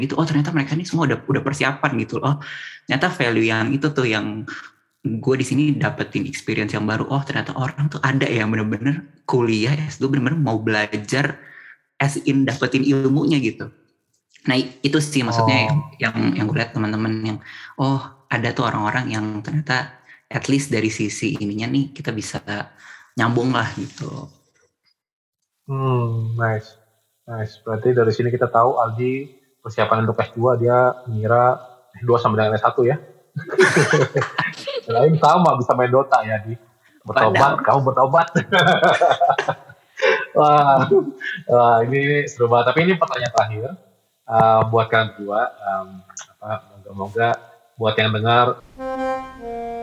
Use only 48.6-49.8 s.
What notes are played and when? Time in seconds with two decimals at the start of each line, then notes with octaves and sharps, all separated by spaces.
48.77 C4
48.97 C4
49.35 A#3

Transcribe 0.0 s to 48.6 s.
gitu oh ternyata mereka ini semua udah udah persiapan gitu oh ternyata value yang itu tuh yang gue di sini dapetin experience yang baru oh ternyata orang tuh ada yang bener-bener kuliah S2 bener-bener mau belajar as in dapetin ilmunya gitu Nah itu sih maksudnya oh. yang yang gue lihat teman-teman yang oh ada tuh orang-orang yang ternyata at least dari sisi ininya nih kita bisa nyambung lah gitu. Hmm, nice. Nice. Berarti dari sini kita tahu Aldi persiapan untuk S2 dia mengira S2 sama dengan S1 ya. Lain sama bisa main Dota ya di bertobat, kamu bertobat. wah, wah, ini seru banget. Tapi ini pertanyaan terakhir uh, buat kalian berdua um, apa moga-moga buat yang dengar